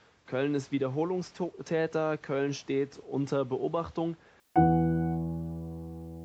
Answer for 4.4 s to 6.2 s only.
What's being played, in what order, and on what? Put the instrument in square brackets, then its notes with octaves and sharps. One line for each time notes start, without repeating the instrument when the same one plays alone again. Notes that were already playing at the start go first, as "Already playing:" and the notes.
[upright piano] E2 E3 B3 F#5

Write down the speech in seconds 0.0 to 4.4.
Köln ist Wiederholungstäter, Köln steht unter Beobachtung.